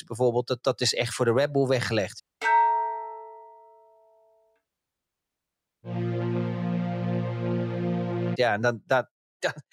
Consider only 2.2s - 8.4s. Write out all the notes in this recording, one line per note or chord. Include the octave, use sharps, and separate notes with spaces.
A4 E5 A#5 G6
A#2 F3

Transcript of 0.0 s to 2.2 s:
bijvoorbeeld, dat, dat is echt voor de Red Bull weggelegd.